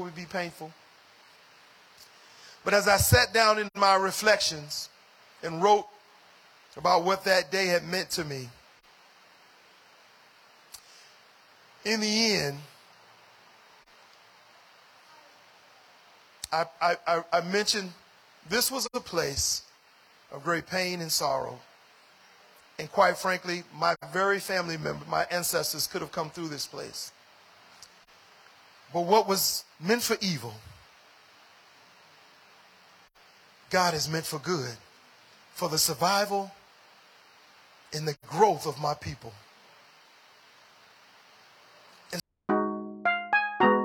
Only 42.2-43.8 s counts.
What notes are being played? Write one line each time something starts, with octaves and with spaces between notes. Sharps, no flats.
G#3 D#4 F#4
F5
G#5
G#3 B3 F#4 A#5